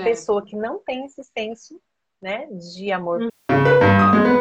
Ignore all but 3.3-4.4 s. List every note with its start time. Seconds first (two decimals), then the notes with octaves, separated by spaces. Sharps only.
3.49 C#3
3.65 B4
3.81 G2
3.99 D#6
4.13 G#3
4.25 B3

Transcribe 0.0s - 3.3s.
pessoa que não tem esse senso né, de amor uhum.